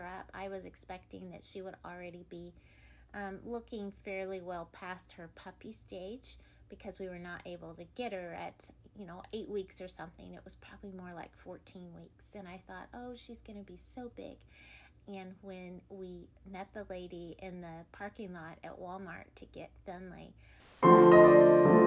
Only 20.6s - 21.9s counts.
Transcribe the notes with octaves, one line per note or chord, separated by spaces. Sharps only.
D3 F3 A3 C4 C6
D#5
D5
D3 F3 A3 C4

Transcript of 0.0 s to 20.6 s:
up, I was expecting that she would already be um, looking fairly well past her puppy stage because we were not able to get her at, you know, eight weeks or something. It was probably more like 14 weeks. And I thought, oh, she's going to be so big. And when we met the lady in the parking lot at Walmart to get Finley,